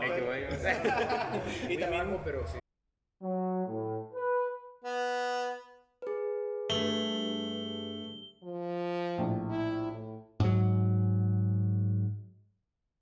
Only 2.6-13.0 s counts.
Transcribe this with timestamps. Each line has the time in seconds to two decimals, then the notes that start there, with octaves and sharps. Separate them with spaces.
3.22 F#3
3.66 A2
4.14 B4
4.84 B3
6.02 G#4 B4
6.70 G2 A3 G7
8.43 F3
9.18 A#1 A2
9.50 E4
9.92 A2
10.40 G#2 F#3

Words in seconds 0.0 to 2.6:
Eh, que. Y también, abajo, pero sí.